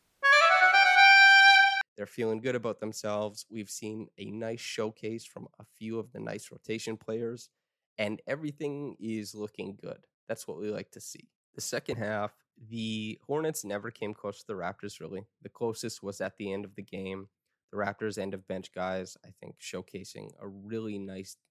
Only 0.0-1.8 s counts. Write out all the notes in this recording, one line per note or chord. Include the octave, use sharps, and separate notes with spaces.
C#5
D5
E5
F#5
F#5
G5
F#5
G5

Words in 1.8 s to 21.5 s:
They're feeling good about themselves. We've seen a nice showcase from a few of the nice rotation players, and everything is looking good. That's what we like to see. The second half, the Hornets never came close to the Raptors, really. The closest was at the end of the game. The Raptors' end of bench guys, I think, showcasing a really nice